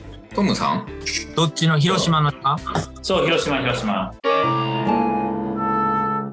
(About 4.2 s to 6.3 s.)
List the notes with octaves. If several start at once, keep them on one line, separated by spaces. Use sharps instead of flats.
C#4 A#4 D#5 D6
C#2 A2 C3 A#5
D2 A#3 G#5 A5
A4